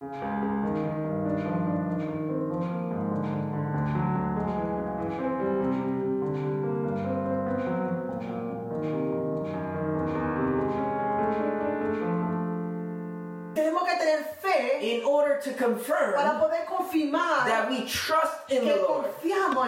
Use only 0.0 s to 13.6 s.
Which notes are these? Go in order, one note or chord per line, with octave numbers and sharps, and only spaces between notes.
C#3
C#2
C#2
D#3
D#3
G2
D4
F3
D4
D#3
D#3
C4
F3
A#3
G#2
D3
D3
D3
D2
F#3
D2
G#3
E3
C#3
E3
C4
G3
C3
C3
C3
D3
G3
A#3
G2
C4
C4
B3
F#3
F#3
A#2
A#2
A#2
D#3
C3
D#3
F#2
F#2
D#3
E2
E2
C3
G#3
C#4
G#3
A3
D4
D4
A3
F3
A3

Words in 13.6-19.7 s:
Tenemos que tener fe in order to para confirm poder confirmar that we trust in the que Lord. confiamos